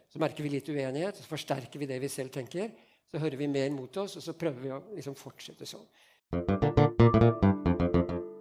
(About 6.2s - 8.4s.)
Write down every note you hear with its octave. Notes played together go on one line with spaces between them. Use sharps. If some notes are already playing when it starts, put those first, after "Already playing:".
F2
G2
A#2 D3
A#2 D3
A#2
A2
A#2
G2
F2
F2
F2
F2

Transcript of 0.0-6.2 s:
Så merker vi litt uenighet, så forsterker vi det vi selv tenker. Så hører vi mer mot oss, og så prøver vi å liksom fortsette sånn.